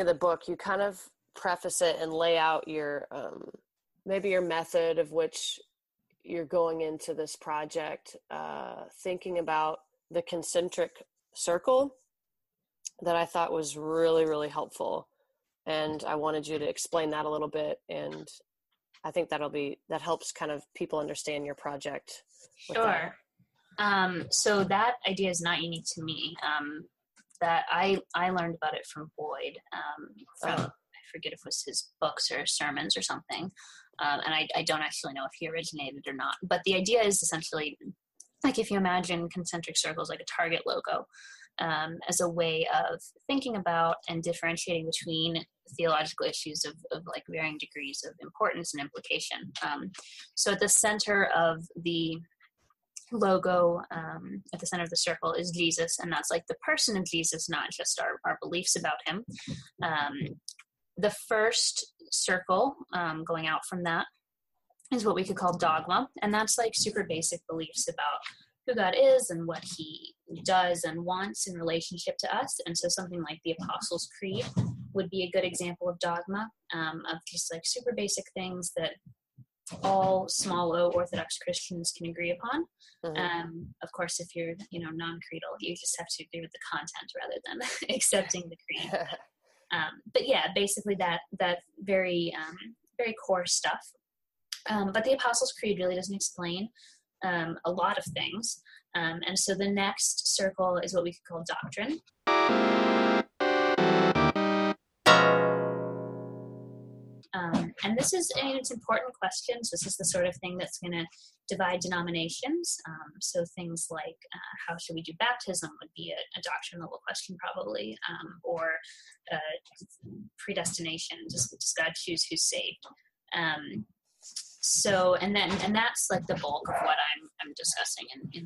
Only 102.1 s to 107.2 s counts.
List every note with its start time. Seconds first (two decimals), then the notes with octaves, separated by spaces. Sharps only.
102.27 E4 F#4 G#4 D5 A#5 D6
102.49 G#3 A#3 C4 E4 F4 G4
103.40 D4 F#4 G4 C5
103.78 E3 F#3 G3 C4 F#4 A4
104.15 D#2 D3 A#3 E4 G4 D6
104.36 G3 D#4
105.06 B2 F3 G#3 C#4 E5 A#5